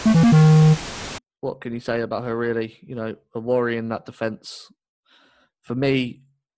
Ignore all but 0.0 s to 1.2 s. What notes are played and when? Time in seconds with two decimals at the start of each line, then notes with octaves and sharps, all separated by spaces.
0.06 A3
0.14 E3
0.23 A#3
0.32 D#3